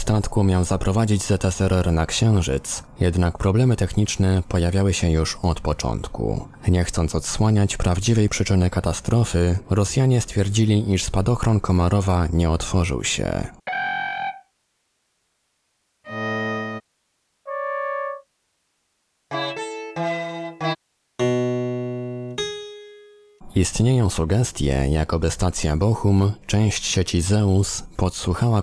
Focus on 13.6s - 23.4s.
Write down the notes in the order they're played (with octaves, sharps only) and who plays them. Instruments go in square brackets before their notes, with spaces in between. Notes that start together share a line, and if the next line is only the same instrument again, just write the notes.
[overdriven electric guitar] F#5 G5
[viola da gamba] A2 D#5
[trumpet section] C#5 D5
[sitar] C#3 E4
A4
E3
D#3 E4
[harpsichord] B2
G#4